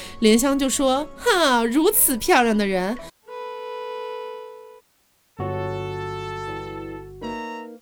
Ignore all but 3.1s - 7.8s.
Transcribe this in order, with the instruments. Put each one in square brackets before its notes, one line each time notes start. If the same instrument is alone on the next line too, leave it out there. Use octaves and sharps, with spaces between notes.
[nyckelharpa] A4 B4
[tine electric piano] G1 F#4 [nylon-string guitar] F#3 F4 C#5 [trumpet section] A4
[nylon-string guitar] E3 G3
[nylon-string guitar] A#3 D#4 B4 [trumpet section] C#5 E5 A#5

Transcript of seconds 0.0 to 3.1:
莲香就说：“哈，如此漂亮的人，